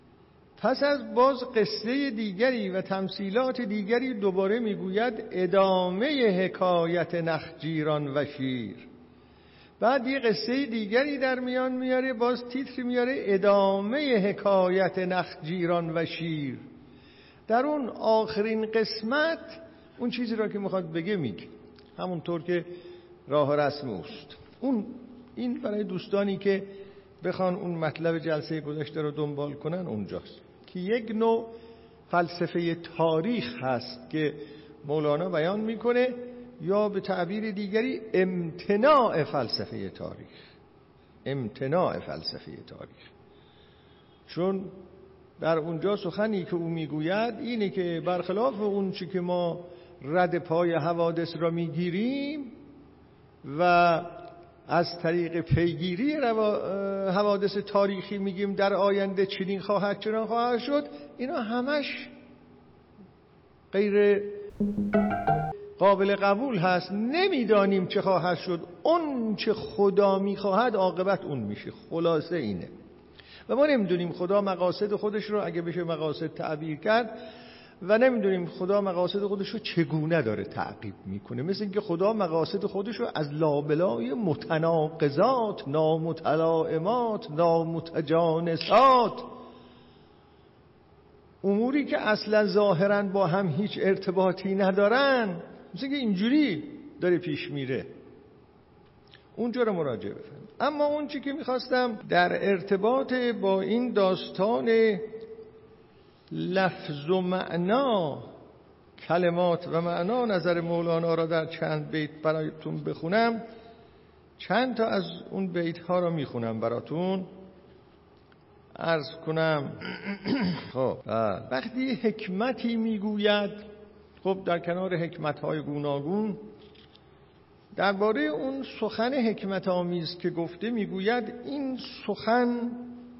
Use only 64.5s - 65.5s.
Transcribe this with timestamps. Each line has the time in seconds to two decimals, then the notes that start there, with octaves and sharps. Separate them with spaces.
64.60 G#3
64.77 G#2
64.93 G#3 E5 F#5
65.10 G#2 F5 G5
65.27 D#3 F5 G5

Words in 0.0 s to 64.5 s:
پس از باز قصه دیگری و تمثیلات دیگری دوباره می‌گوید ادامه حکایت نخجیران و شیر. بعد یه قصه دیگری در میان میاره باز تیتر میاره ادامه حکایت نخجیران و شیر. در اون آخرین قسمت اون چیزی را که می‌خواد بگه میگه. همونطور که راه رسم اوست. اون این برای دوستانی که بخوان اون مطلب جلسه گذشته رو دنبال کنن اونجاست. که یک نوع فلسفه تاریخ هست که مولانا بیان می‌کنه یا به تعبیر دیگری امتناع فلسفه تاریخ. امتناع فلسفه تاریخ. چون در اونجا سخنی که او می‌گوید اینه که برخلاف اون چی که ما رد پای حوادث را می‌گیریم و از طریق پیگیری حوادث تاریخی میگیم در آینده چنین خواهد چنان خواهد شد اینا همش غیر